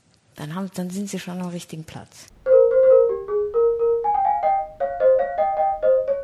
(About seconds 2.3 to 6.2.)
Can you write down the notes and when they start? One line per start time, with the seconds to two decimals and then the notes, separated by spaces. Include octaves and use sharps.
2.46 C5
2.52 A#4
2.71 C5
2.83 C5
2.90 A#4
3.09 G4
3.28 G#4
3.54 A#4
3.79 A#4
4.04 G#5
4.14 G5
4.25 F5 G#5
4.43 D#5 G5
4.80 C#5 F5
5.00 C5 D#5
5.19 C#5 F5
5.38 D#5 G5
5.57 D#5 G5
5.83 C5 D#5
6.08 C#5